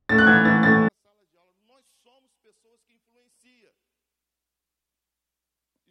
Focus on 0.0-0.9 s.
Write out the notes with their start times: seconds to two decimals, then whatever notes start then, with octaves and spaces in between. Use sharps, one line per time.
0.09 A2 A6
0.18 F#6
0.27 E3 G#6
0.45 E3 A6
0.63 A2 A6